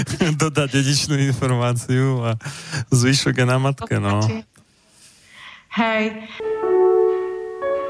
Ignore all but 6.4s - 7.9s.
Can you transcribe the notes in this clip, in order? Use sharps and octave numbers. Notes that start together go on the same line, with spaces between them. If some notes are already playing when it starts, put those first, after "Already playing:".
Already playing: A4
F#4
C#5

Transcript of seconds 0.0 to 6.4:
dodá dedičnú informáciu a zvyšok je na matke, no. Hej,